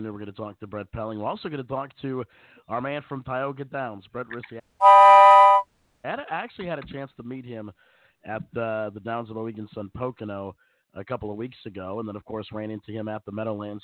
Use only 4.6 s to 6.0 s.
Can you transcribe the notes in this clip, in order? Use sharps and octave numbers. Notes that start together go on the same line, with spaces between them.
D5 G5 B5 D#6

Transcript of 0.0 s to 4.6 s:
We're going to talk to Brett Pelling. We're also going to talk to our man from Tioga Downs, Brett Risi.